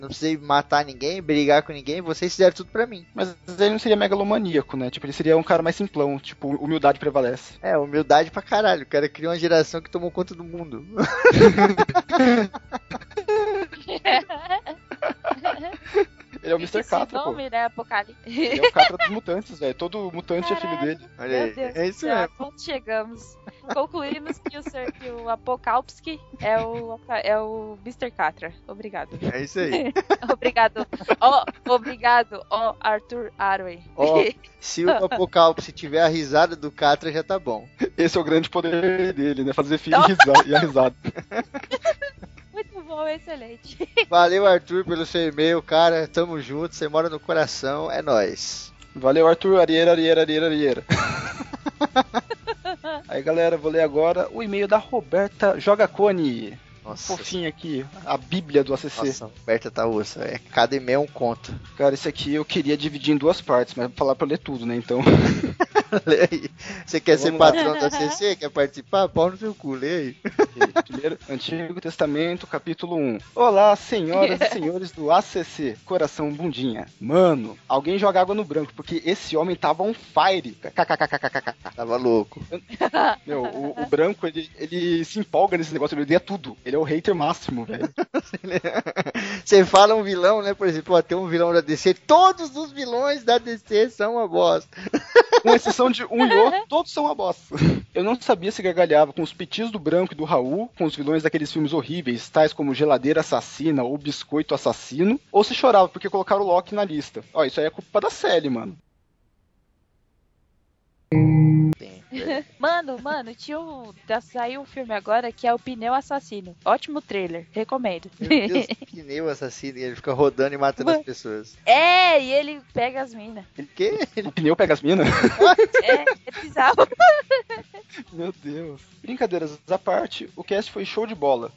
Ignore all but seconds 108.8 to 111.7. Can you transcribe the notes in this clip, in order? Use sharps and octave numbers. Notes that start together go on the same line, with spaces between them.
B1 D#3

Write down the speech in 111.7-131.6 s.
Sim. Mano, mano, tinha um, já saiu um filme agora que é o Pneu Assassino. Ótimo trailer, recomendo. Meu Deus, pneu assassino e ele fica rodando e matando as pessoas. É, e ele pega as minas. Ele quê? O pneu pega as minas? É, é bizarro. Meu Deus. Brincadeiras à parte, o cast foi show de bola.